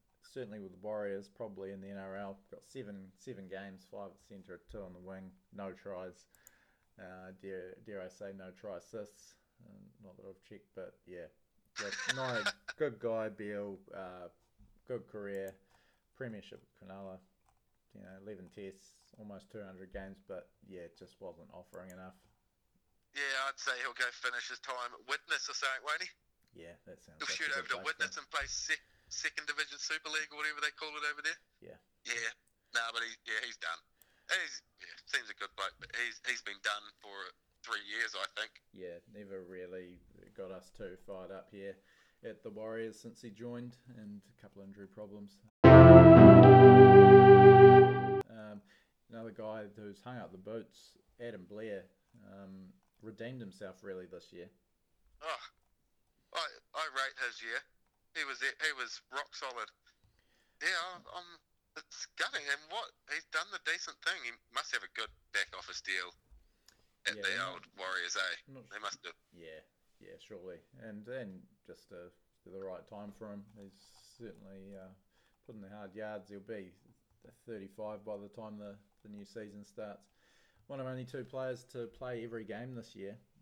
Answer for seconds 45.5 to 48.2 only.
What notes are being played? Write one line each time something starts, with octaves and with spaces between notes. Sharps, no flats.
F2 C3 E4
G2 B2
G4